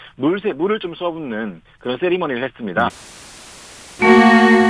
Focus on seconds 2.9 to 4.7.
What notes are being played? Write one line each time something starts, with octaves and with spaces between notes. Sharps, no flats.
A3 A#3 F#4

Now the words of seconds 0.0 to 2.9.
물세, 물을 좀 쏘붙는 그런 세리머니를 했습니다.